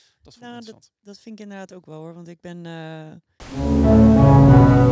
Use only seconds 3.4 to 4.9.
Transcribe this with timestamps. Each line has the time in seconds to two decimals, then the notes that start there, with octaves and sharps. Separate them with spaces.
3.52 D2 C#3
3.83 A2 A3
4.15 A1 G2 C#3 C#4
4.47 B2 B3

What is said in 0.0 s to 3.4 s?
dat vond ik Nou, interessant. Dat vind ik inderdaad ook wel hoor. Want ik ben, eh,